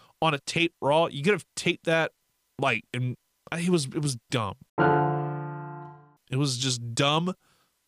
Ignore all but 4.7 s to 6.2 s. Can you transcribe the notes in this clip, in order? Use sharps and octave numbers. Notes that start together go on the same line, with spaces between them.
D3 F3 F6 F#6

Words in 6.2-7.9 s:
It was just dumb.